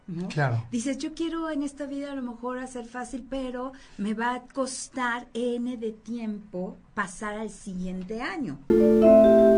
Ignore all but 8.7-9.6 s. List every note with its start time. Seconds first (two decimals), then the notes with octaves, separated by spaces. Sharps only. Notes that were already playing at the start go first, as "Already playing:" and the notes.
Already playing: A3 D4 F4 A4
8.80 D5
9.02 A3 C4 E4 E5
9.24 G4
9.39 G4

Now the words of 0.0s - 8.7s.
¿No? Claro. Dices, yo quiero en esta vida a lo mejor hacer fácil, pero me va a costar N de tiempo pasar al siguiente año.